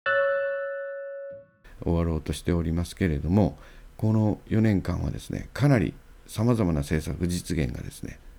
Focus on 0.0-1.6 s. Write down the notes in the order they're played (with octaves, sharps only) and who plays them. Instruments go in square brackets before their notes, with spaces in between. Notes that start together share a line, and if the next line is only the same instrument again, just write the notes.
[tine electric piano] C#5 E6 F#6 A6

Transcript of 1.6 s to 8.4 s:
終わろうとしておりますけれども この4年間はですねかなり さまざまな政策実現がですね、